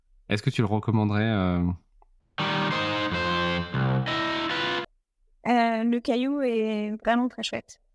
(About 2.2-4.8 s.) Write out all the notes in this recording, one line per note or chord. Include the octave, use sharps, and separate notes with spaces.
D#3 G3
D#4 C5
F2 C5
C2
E4 D#5
F4 B4